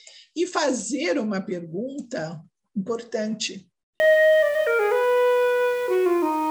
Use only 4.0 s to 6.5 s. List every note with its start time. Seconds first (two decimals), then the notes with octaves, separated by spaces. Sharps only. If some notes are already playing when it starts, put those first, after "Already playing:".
Already playing: D#5
4.42 D5
4.55 D#5
4.67 A#4
4.79 G#4
4.92 B4
5.89 F#4
6.06 F4
6.22 D#4